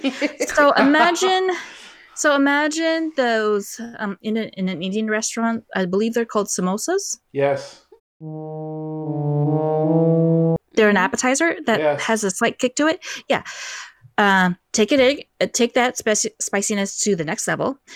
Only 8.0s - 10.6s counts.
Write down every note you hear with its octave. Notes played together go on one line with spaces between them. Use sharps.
D#3
D3
D#3
E3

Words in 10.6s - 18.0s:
They're an appetizer that Yes. has a slight kick to it. Yeah. Um, take it, uh, take that spiciness to the next level,